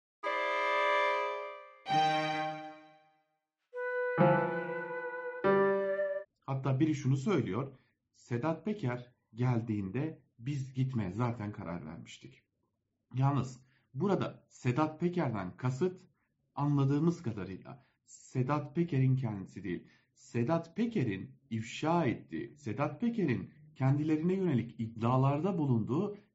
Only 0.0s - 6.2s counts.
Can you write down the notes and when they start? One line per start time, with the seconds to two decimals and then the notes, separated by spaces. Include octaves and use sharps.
0.24 E4 G#4 C5 D5
1.88 D#3 G5
3.73 B4
4.18 E3 F3
5.44 G3 D5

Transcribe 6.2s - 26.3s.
hatta biri şunu söylüyor. Sedat Peker geldiğinde biz gitmeye zaten karar vermiştik. Yalnız burada Sedat Peker'den kasıt anladığımız kadarıyla Sedat Peker'in kendisi değil. Sedat Peker'in ifşa ettiği, Sedat Peker'in kendilerine yönelik iddialarda bulunduğu